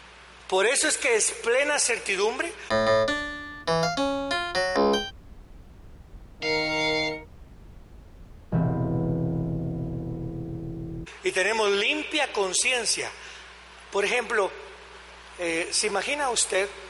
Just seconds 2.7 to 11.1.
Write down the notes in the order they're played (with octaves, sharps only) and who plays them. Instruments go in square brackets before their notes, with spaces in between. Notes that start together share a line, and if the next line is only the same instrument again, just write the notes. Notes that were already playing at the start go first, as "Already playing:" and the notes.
[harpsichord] A2
A2
D4
E3
F5
C#4
F4
F#3
C#2
G5
[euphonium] D#3 [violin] A#4 C#7 [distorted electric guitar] F5
[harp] E1 A1 C3 B3 C4 B5